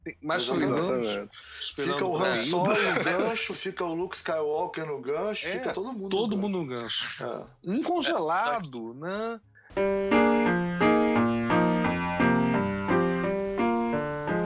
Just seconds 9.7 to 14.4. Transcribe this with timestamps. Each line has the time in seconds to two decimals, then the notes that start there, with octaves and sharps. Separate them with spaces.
9.77 G3
10.11 A#3 D4 G#4
10.46 F3
10.81 A#3 D#4 G#4
11.15 A#2
11.50 F3 A#3 D#4
11.84 F2
12.20 C3 F3 A#3
12.54 G2
12.88 F3 C4 G4
13.23 G3
13.58 A#3 F4
13.93 D3
14.27 F3 G#3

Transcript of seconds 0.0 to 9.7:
mais Exatamente. Fica o Han Solo no gancho, fica o Luke Skywalker no gancho, é, fica todo mundo. Todo no mundo no gancho. É. Um congelado, é, né?